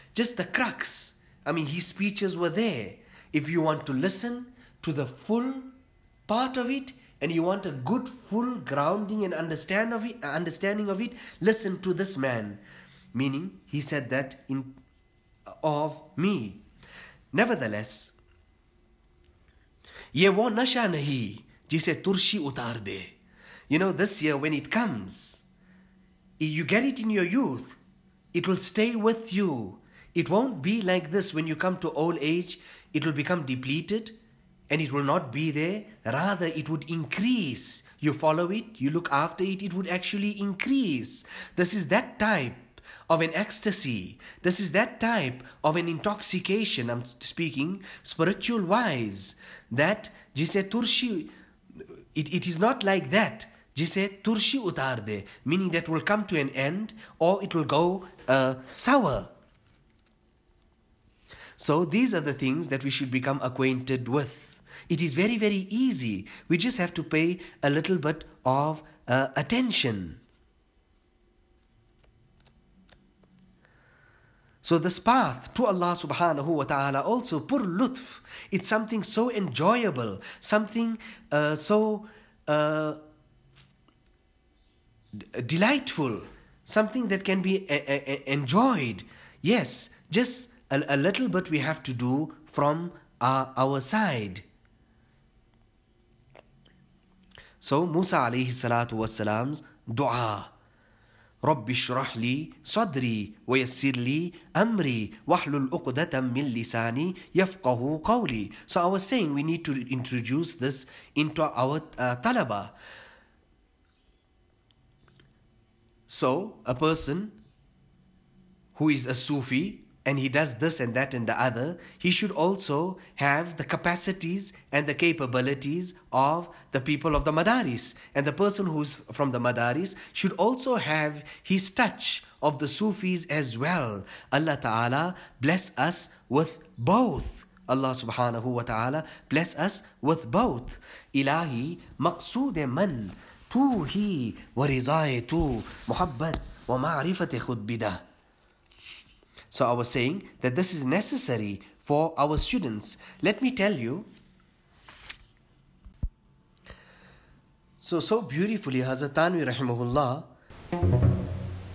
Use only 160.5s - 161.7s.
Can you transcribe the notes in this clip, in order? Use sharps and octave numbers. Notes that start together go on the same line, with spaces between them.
F3
F#2
B2
F#2